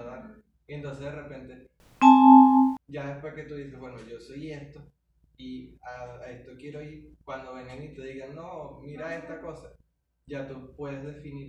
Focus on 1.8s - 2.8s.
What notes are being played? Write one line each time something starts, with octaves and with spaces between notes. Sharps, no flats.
C4 G#5 A5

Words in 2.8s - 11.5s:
ya después que tú dices, bueno, yo soy esto y a, a esto quiero ir, cuando vengan y te digan, no, mira esta cosa, ya tú puedes definir,